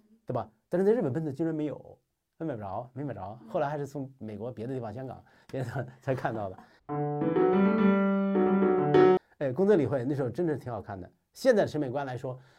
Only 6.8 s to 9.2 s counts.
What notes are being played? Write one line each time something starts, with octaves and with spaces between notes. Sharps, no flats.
D3
E3
F#3
G3
A3
G3
F#3
G3
F#3
D3
F#3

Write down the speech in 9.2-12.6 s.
哎，宫泽理惠那时候真的挺好看的。现在审美观来说，